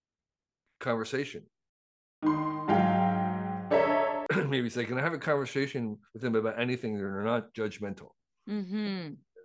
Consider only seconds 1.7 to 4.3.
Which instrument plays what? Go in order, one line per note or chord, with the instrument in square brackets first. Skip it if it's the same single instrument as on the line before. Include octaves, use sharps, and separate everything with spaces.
[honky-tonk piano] D#3 C6
G#2 F#3 F5 G5
D4 A4 C#5 D#5 E5 A#5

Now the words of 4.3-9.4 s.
maybe say, can I have a conversation with them about anything that are not judgmental? Mm-hmm